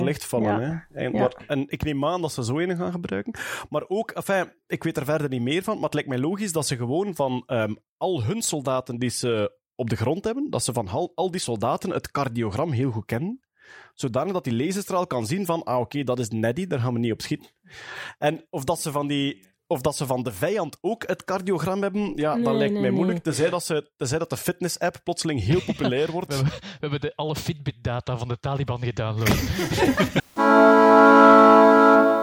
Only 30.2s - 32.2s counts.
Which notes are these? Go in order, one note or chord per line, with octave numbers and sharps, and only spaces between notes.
A3 C#4 E4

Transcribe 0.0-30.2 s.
licht vallen. Ja. Hè? En, Ja. maar- en ik neem aan dat ze zo een gaan gebruiken. Maar ook, enfin, ik weet er verder niet meer van, maar het lijkt mij logisch dat ze gewoon van ehm, al hun soldaten die ze op de grond hebben, dat ze van al, al die soldaten het cardiogram heel goed kennen. Zodanig dat die laserstraal kan zien van, ah oké, dat is Neddy, daar gaan we niet op schieten. En of dat ze van die... Of dat ze van de vijand ook het cardiogram hebben, ja, dat Nee, lijkt mij nee, moeilijk. Tenzij dat, ze, tenzij dat de fitness-app plotseling heel populair wordt. We hebben, we hebben de, alle Fitbit-data van de Taliban gedownload.